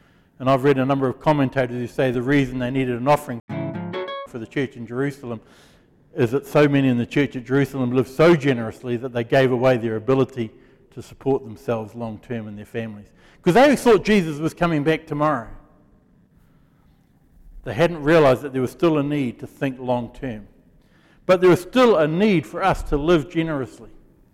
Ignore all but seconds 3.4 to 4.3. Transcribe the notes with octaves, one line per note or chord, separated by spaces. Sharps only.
G#2 C#3 E3 E4
G#2 F3
F#4 A4 C#5
C#5